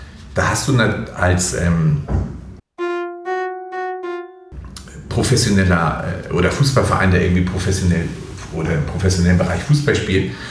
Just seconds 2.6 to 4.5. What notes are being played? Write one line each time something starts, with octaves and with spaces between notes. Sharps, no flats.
F4
F#4
F#4
F4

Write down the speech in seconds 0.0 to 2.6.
da hast du als ähm,